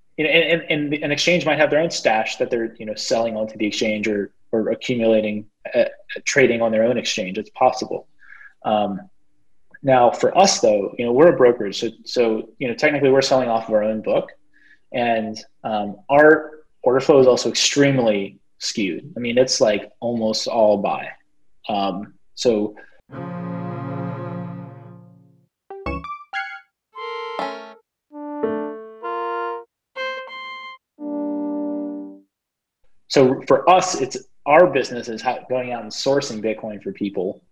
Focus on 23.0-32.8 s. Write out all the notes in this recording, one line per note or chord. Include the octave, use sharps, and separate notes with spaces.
A#2 C#3 F3
G4
C#2 G2 E3 C#4 C#6 E7
D6
G5 F6 F#6 G#6 C7 C#7
A4 A#4 C6
A3 C#4
D4
A3
F4 A#4
C5
C6
G3 A#3 D4